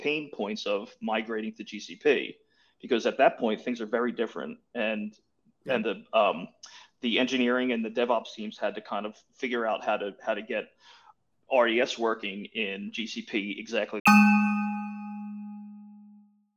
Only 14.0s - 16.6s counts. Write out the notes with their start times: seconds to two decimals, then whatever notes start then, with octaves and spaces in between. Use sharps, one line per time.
14.05 G#3 G#5 D#6 D#7 E7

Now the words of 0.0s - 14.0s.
pain points of migrating to GCP because at that point things are very different and yeah. and the um, the engineering and the DevOps teams had to kind of figure out how to how to get RDS working in GCP exactly